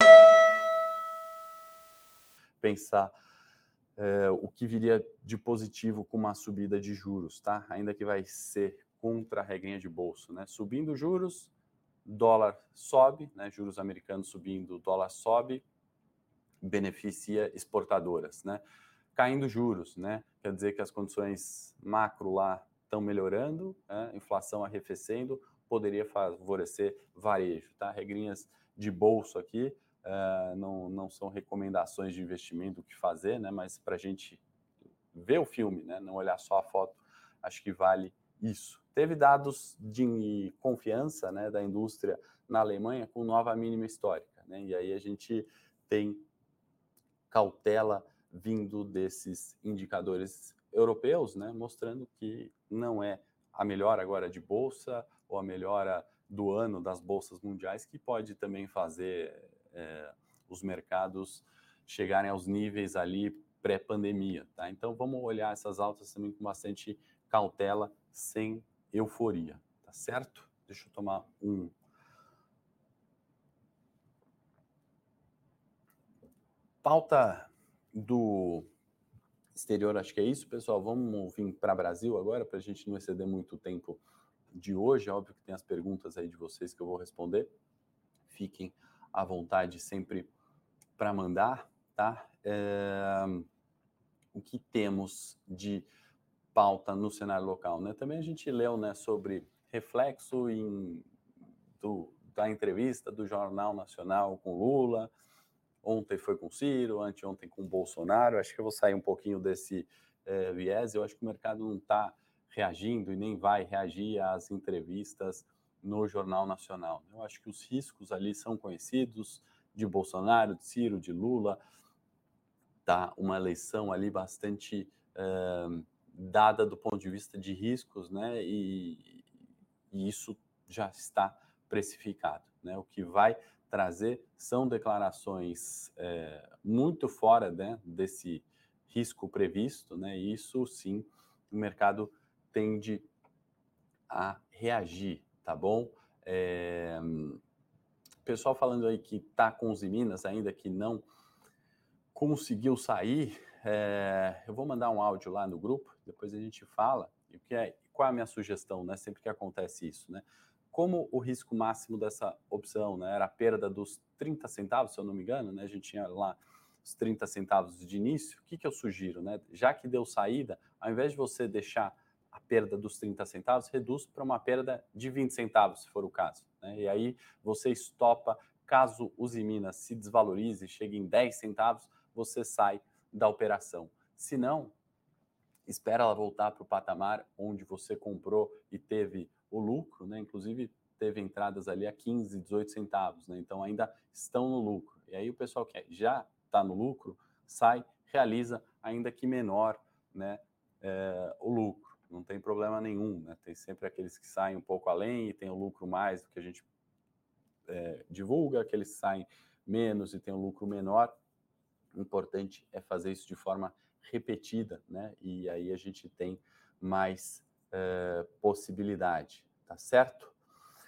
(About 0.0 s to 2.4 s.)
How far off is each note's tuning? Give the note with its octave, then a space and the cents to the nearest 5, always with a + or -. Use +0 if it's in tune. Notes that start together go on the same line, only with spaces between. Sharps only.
E5 -20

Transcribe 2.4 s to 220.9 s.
pensar é, o que viria de positivo com uma subida de juros, tá? Ainda que vai ser contra a regrinha de bolso, né? Subindo juros, dólar sobe, né? Juros americanos subindo, dólar sobe, beneficia exportadoras, né? Caindo juros, né? Quer dizer que as condições macro lá estão melhorando, né? inflação arrefecendo, poderia favorecer varejo, tá? Regrinhas de bolso aqui, Uh, não, não são recomendações de investimento o que fazer, né? Mas para a gente ver o filme, né? Não olhar só a foto, acho que vale isso. Teve dados de confiança, né, da indústria na Alemanha com nova mínima histórica, né? E aí a gente tem cautela vindo desses indicadores europeus, né, mostrando que não é a melhora agora de bolsa ou a melhora do ano das bolsas mundiais que pode também fazer é, os mercados chegarem aos níveis ali pré-pandemia, tá? Então vamos olhar essas altas também com bastante cautela, sem euforia, tá certo? Deixa eu tomar um pauta do exterior, acho que é isso, pessoal. Vamos vir para Brasil agora, para a gente não exceder muito tempo de hoje. É óbvio que tem as perguntas aí de vocês que eu vou responder. Fiquem à vontade sempre para mandar, tá? É... O que temos de pauta no cenário local, né? Também a gente leu, né, sobre reflexo em, do, da entrevista do Jornal Nacional com Lula, Ontem foi com Ciro, anteontem com Bolsonaro. Acho que eu vou sair um pouquinho desse é, viés. Eu acho que o mercado não está reagindo e nem vai reagir às entrevistas no Jornal Nacional. Eu acho que os riscos ali são conhecidos de Bolsonaro, de Ciro, de Lula. Tá uma eleição ali bastante é, dada do ponto de vista de riscos, né? E, e isso já está precificado, né? O que vai trazer são declarações é, muito fora né, desse risco previsto, né? E isso sim o mercado tende a reagir, tá bom? É, pessoal falando aí que tá com os Minas ainda que não conseguiu sair, é, eu vou mandar um áudio lá no grupo, depois a gente fala. E o que é, qual é a minha sugestão, né? Sempre que acontece isso, né? como o risco máximo dessa opção né, era a perda dos 30 centavos, se eu não me engano, né, a gente tinha lá os 30 centavos de início, o que, que eu sugiro? Né? Já que deu saída, ao invés de você deixar a perda dos 30 centavos, reduz para uma perda de 20 centavos, se for o caso. Né? E aí você estopa, caso Uzi Minas se desvalorize, chegue em 10 centavos, você sai da operação. Se não, espera ela voltar para o patamar onde você comprou e teve o lucro, né? Inclusive teve entradas ali a 15, 18 centavos, né? Então ainda estão no lucro. E aí o pessoal que já está no lucro sai, realiza ainda que menor, né? É, o lucro. Não tem problema nenhum, né? Tem sempre aqueles que saem um pouco além e tem o lucro mais do que a gente é, divulga, aqueles que saem menos e tem um lucro menor. O importante é fazer isso de forma repetida, né? E aí a gente tem mais é, possibilidade, tá certo?